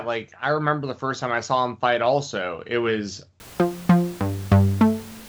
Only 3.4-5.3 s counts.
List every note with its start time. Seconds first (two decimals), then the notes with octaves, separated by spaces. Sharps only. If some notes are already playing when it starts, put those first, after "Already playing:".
3.60 F3
3.89 F3
4.21 G2
4.52 G2
4.81 A3